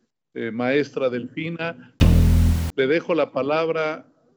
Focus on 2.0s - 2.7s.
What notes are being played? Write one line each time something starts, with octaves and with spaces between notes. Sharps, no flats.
E1